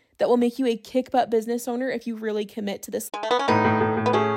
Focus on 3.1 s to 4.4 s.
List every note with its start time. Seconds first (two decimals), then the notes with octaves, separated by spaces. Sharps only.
3.14 G#3
3.23 A3
3.31 B3
3.39 C#4
3.48 A2 B3 D#4
3.64 A2
3.81 A2
3.97 A2
4.06 B3
4.13 A3 C#4 G#4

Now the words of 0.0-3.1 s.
that will make you a kick butt business owner if you really commit to this